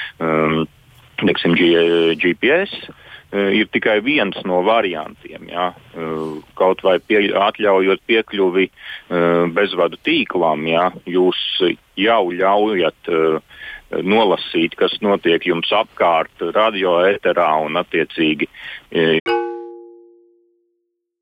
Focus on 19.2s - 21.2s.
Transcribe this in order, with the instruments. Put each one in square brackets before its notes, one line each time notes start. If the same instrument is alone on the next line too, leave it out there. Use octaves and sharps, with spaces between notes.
[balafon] F4 A#4 G#5